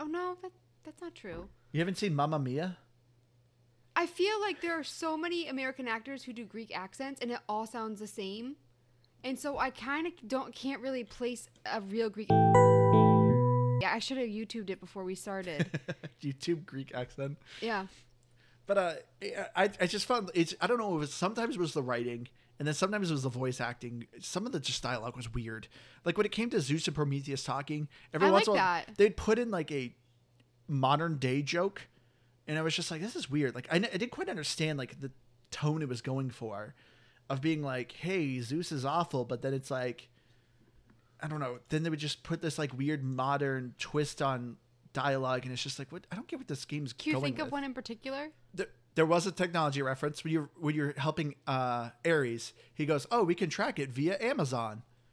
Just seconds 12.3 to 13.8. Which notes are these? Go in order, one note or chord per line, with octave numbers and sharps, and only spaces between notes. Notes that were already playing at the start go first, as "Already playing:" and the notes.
Already playing: A2 E3 A3 G4 G5
A2 B4 B5
E3 A3
B2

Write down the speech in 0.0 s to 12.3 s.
Oh no, that that's not true. You haven't seen Mamma Mia? I feel like there are so many American actors who do Greek accents, and it all sounds the same. And so I kind of don't can't really place a real Greek.